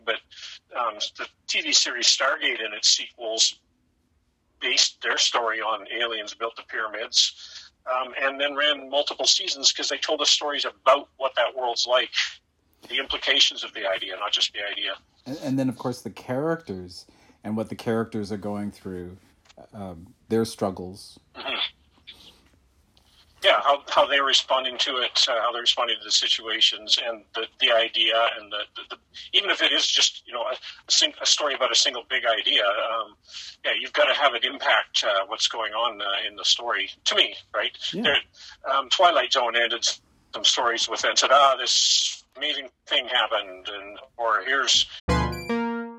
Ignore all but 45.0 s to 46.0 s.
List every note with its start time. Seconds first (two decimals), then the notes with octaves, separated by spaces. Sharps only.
45.08 D2 B2 F3 B4 G#5 C6
45.32 D7
45.49 A#3